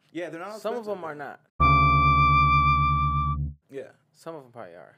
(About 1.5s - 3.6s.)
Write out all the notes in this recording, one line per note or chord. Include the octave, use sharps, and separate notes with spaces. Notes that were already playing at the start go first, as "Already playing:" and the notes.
D2 C#3 D6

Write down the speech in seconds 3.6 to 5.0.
Yeah. Some of them probably are.